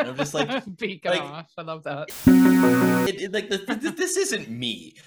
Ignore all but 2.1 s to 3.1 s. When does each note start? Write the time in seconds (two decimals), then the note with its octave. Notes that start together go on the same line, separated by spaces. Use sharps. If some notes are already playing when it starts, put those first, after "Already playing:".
2.27 F#3 C4
2.45 F#3
2.63 B2
2.81 F#3